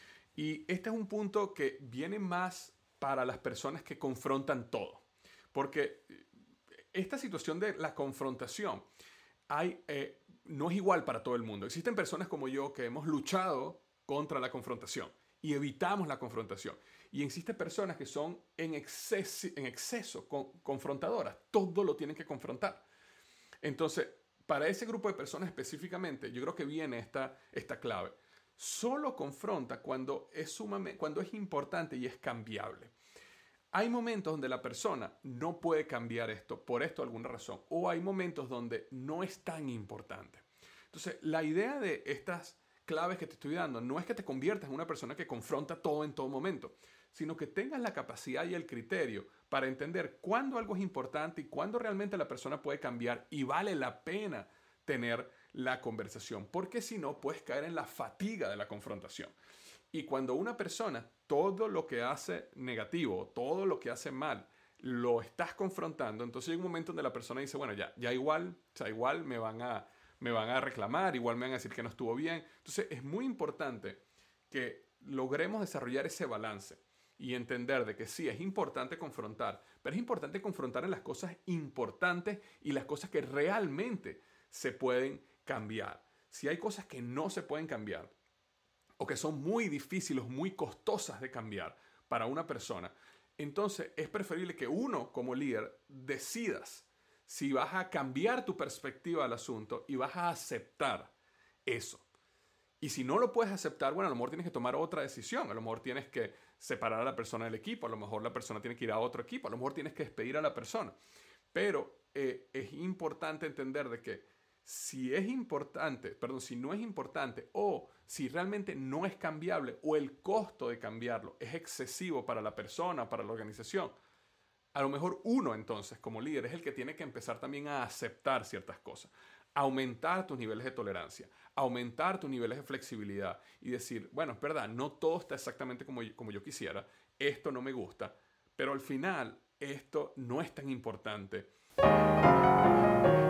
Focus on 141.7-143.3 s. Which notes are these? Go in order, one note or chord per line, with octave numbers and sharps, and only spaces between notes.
C#5
D#2 D#3 G#3 D#5
D#5
F#1 F#2 C#3 F5
F#5
F#5
B1 A#2 G#3 F5
D#5
D#3 F#3 C#5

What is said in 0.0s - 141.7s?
Y este es un punto que viene más para las personas que confrontan todo. Porque esta situación de la confrontación eh, no es igual para todo el mundo. Existen personas como yo que hemos luchado contra la confrontación y evitamos la confrontación. Y existen personas que son en exceso, en exceso confrontadoras, todo lo tienen que confrontar. Entonces, para ese grupo de personas específicamente, yo creo que viene esta, esta clave. Solo confronta cuando es, cuando es importante y es cambiable. Hay momentos donde la persona no puede cambiar esto por esto alguna razón. O hay momentos donde no es tan importante. Entonces, la idea de estas claves que te estoy dando no es que te conviertas en una persona que confronta todo en todo momento, sino que tengas la capacidad y el criterio para entender cuándo algo es importante y cuándo realmente la persona puede cambiar y vale la pena tener la conversación, porque si no puedes caer en la fatiga de la confrontación. Y cuando una persona todo lo que hace negativo, todo lo que hace mal, lo estás confrontando, entonces hay un momento donde la persona dice, bueno, ya, ya igual, o sea, igual me van a, me van a reclamar, igual me van a decir que no estuvo bien. Entonces es muy importante que logremos desarrollar ese balance y entender de que sí, es importante confrontar, pero es importante confrontar en las cosas importantes y las cosas que realmente se pueden cambiar. Si hay cosas que no se pueden cambiar, o que son muy difíciles, muy costosas de cambiar para una persona, entonces es preferible que uno como líder decidas si vas a cambiar tu perspectiva al asunto y vas a aceptar eso. Y si no lo puedes aceptar, bueno, a lo mejor tienes que tomar otra decisión, a lo mejor tienes que separar a la persona del equipo, a lo mejor la persona tiene que ir a otro equipo, a lo mejor tienes que despedir a la persona. Pero eh, es importante entender de que si es importante, perdón, si no es importante o si realmente no es cambiable o el costo de cambiarlo es excesivo para la persona, para la organización, a lo mejor uno entonces como líder es el que tiene que empezar también a aceptar ciertas cosas, aumentar tus niveles de tolerancia, aumentar tus niveles de flexibilidad y decir, bueno, es verdad, no todo está exactamente como como yo quisiera, esto no me gusta, pero al final esto no es tan importante